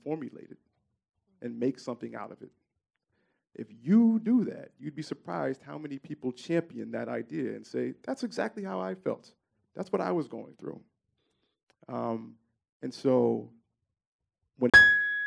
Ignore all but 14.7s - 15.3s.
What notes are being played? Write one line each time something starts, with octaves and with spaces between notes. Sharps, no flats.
G#6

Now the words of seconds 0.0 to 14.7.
formulate it and make something out of it. If you do that, you'd be surprised how many people champion that idea and say, that's exactly how I felt. That's what I was going through. Um, and so when